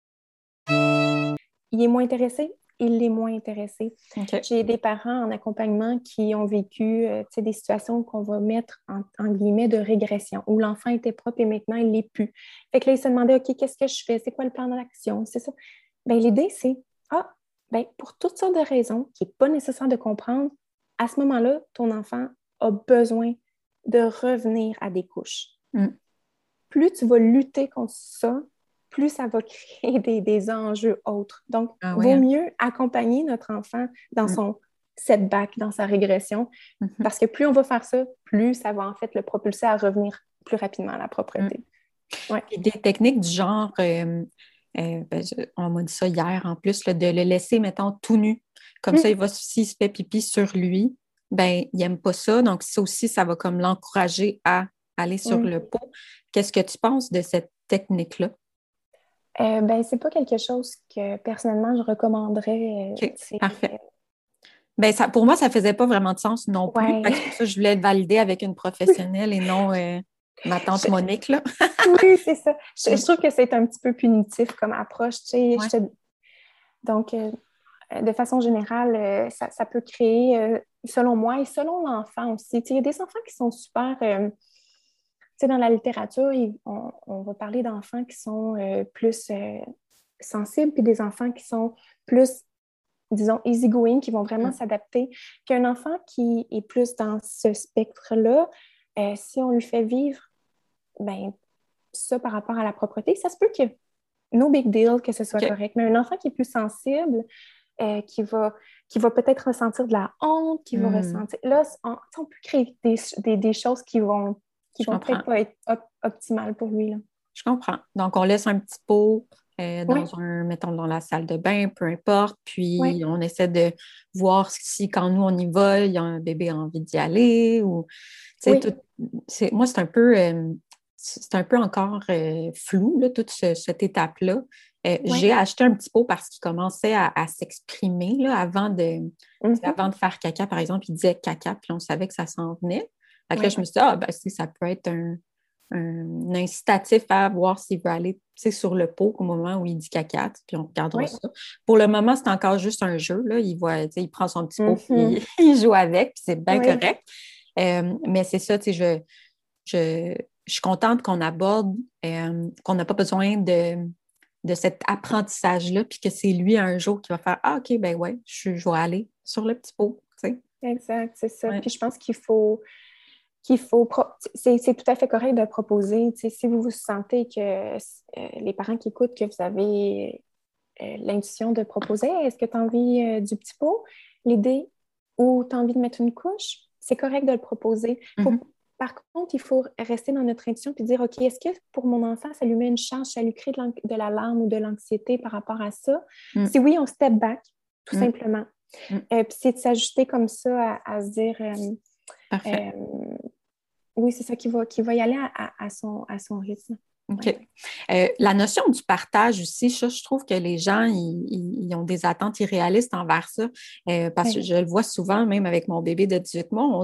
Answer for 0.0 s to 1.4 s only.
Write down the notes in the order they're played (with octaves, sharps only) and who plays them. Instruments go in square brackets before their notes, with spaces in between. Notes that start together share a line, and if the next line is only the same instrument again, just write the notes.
[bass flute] D3 [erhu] E5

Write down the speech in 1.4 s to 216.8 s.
il est moins intéressé, il est moins intéressé. J'ai des parents en accompagnement qui ont vécu euh, des situations qu'on va mettre en, guillemets de régression, où l'enfant était propre et maintenant il l'est plus. Fait que là, ils se demandaient, OK, qu'est-ce que je fais? C'est quoi le plan d'action? C'est ça. Ben, l'idée, c'est, ah, ben, pour toutes sortes de raisons qui n'est pas nécessaire de comprendre, à ce moment-là, ton enfant a besoin de revenir à des couches. Mm. Plus tu vas lutter contre ça, plus ça va créer des, enjeux autres. Donc, ah vaut hein. mieux accompagner notre enfant dans mm. son setback, dans sa régression, mm-hmm. parce que plus on va faire ça, plus ça va en fait le propulser à revenir plus rapidement à la propreté. Mm. Des techniques du genre, euh, euh, ben, on m'a dit ça hier en plus, de le laisser, mettons, tout nu. Comme ça, il va, s'il se fait pipi sur lui, ben, il n'aime pas ça. Donc, ça aussi, ça va comme l'encourager à aller sur le pot. Qu'est-ce que tu penses de cette technique-là? Euh, ben, c'est pas quelque chose que personnellement je recommanderais. Euh, parfait. Ben, ça, pour moi, ça faisait pas vraiment de sens non plus. ça, je voulais le valider avec une professionnelle et non euh, ma tante Monique. Là. oui, c'est ça. Je, trouve que c'est un petit peu punitif comme approche. Donc, euh, de façon générale, ça, ça, peut créer, selon moi et selon l'enfant aussi. Il y a des enfants qui sont super dans la littérature, on, va parler d'enfants qui sont euh, plus euh, sensibles, puis des enfants qui sont plus, disons, easygoing, qui vont vraiment mm. s'adapter, qu'un enfant qui est plus dans ce spectre-là, euh, si on lui fait vivre ben, ça par rapport à la propreté, ça se peut que no big deal que ce soit correct, mais un enfant qui est plus sensible, qui va, qui va peut-être ressentir de la honte, qui va mm. ressentir. Là, on, peut créer des, des, choses qui vont qui vont peut-être pas être optimales pour lui. Là. Je comprends. Donc, on laisse un petit pot euh, dans un, mettons, dans la salle de bain, peu importe. Puis on essaie de voir si quand nous on y va, il y a un bébé a envie d'y aller ou moi, c'est un peu euh, c'est un peu encore euh, flou, là, toute cette étape-là. J'ai acheté un petit pot parce qu'il commençait à, s'exprimer avant, de, mm-hmm. avant de faire caca, par exemple. Il disait caca, puis on savait que ça s'en venait. Là, je me suis dit, ah, ben, ça peut être un, un incitatif à voir s'il veut aller sur le pot au moment où il dit caca, puis on regardera ça. Pour le moment, c'est encore juste un jeu. Là. Il, voit, il prend son petit pot, puis mm-hmm. il joue avec, puis c'est bien correct. Euh, mais c'est ça, je, je, je suis contente qu'on aborde, euh, qu'on n'a pas besoin de, de cet apprentissage-là, puis que c'est lui un jour qui va faire Ah, OK, ben ouais, je, je vais aller sur le petit pot. Exact, c'est ça. Puis je pense qu'il faut qu'il faut. C'est tout à fait correct de proposer. Si vous vous sentez que euh, les parents qui écoutent, que vous avez euh, l'intuition de proposer, est-ce que tu as envie euh, du petit pot, l'idée, ou tu as envie de mettre une couche, c'est correct de le proposer. Mm-hmm. Par contre, il faut rester dans notre intuition et dire OK, est-ce que pour mon enfant, ça lui met une chance, ça lui crée de, la larme ou de l'anxiété par rapport à ça? Mm. Si oui, on step back, tout mm. simplement. Mm. puis c'est de s'ajuster comme ça à, se dire. Parfait oui, c'est ça qui va, qui va y aller à, son, à son rythme. OK. Euh, la notion du partage aussi, je, trouve que les gens, ils, ont des attentes irréalistes envers ça. Euh, parce que je le vois souvent, même avec mon bébé de 18 mois, on